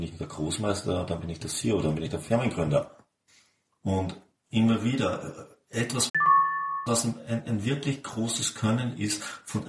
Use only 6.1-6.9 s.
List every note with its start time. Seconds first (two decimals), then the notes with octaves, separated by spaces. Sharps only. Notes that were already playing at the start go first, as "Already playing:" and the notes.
6.15 A6
6.20 D6
6.26 C#6